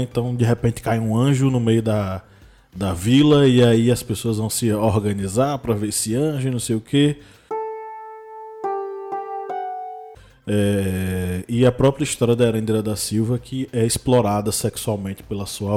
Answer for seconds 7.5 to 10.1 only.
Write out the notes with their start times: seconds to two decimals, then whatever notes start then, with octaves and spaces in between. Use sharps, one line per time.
7.51 A4
8.64 G4
9.12 G4
9.49 F#5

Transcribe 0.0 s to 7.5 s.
Então, de repente cai um anjo no meio da, da vila e aí as pessoas vão se organizar para ver esse anjo não sei o que.